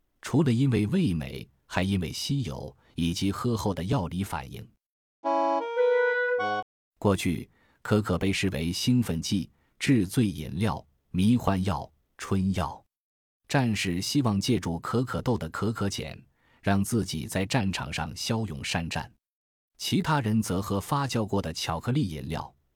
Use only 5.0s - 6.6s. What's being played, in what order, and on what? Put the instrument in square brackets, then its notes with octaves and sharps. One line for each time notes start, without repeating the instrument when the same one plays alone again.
[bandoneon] C#4 E4
A#4
[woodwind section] B4
[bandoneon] G#2 F#5 C#6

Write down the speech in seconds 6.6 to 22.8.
过去，可可被视为兴奋剂、治醉饮料、迷幻药、春药。战士希望借助可可豆的可可碱，让自己在战场上骁勇善战；其他人则喝发酵过的巧克力饮料，